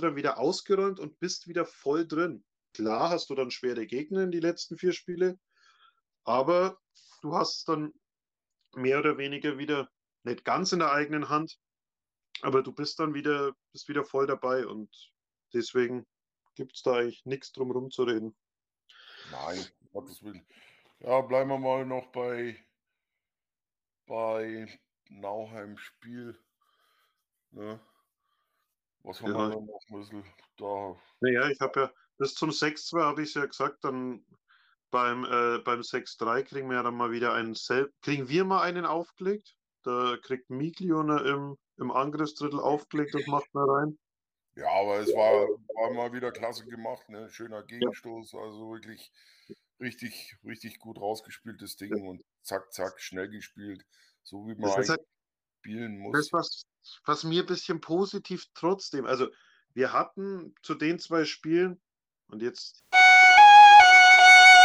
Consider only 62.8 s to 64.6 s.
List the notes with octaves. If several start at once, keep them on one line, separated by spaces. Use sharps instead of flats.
F#5
G#5
F#5
F#5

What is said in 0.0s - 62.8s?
du dann wieder ausgeräumt und bist wieder voll drin. Klar hast du dann schwere Gegner in die letzten vier Spiele, aber du hast dann mehr oder weniger wieder nicht ganz in der eigenen Hand, aber du bist dann wieder, bist wieder voll dabei und deswegen gibt es da eigentlich nichts drum herum zu reden. Nein, Gottes Willen. Ja, bleiben wir mal noch bei, bei Nauheim Spiel. Ne? Was haben ja. wir noch ein bisschen da? Naja, ich habe ja bis zum 6-2 habe ich ja gesagt, dann beim, äh, beim 6-3 kriegen wir ja dann mal wieder einen Sel kriegen wir mal einen aufgelegt. Da kriegt Miglio im, im Angriffsdrittel aufgelegt und macht mal rein. Ja, aber es war, war mal wieder klasse gemacht, ne? Schöner Gegenstoß, ja. also wirklich richtig, richtig gut rausgespieltes Ding ja. und zack, zack, schnell gespielt, so wie man halt, spielen muss. Das, was, was mir ein bisschen positiv trotzdem, also wir hatten zu den zwei Spielen, und jetzt,